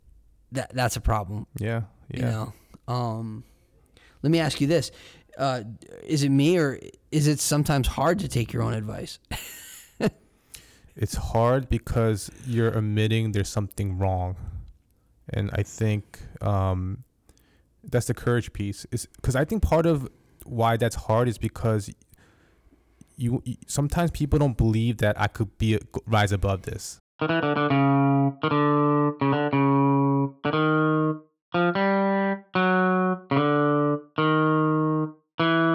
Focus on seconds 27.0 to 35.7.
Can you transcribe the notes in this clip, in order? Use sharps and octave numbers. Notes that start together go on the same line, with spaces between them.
D#3
E3
D3
D3
C#3
D#3
D3
C#3
D3
C#3
D3
D#3
F3
G3
F#3
C#3
D3
D#3
E3